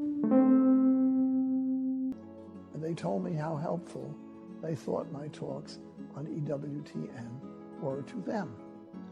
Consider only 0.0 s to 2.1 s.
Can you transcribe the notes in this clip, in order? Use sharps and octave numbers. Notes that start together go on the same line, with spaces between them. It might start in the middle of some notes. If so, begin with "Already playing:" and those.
Already playing: D4
A3
C4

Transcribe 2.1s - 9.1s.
And they told me how helpful they thought my talks on EWTN were to them.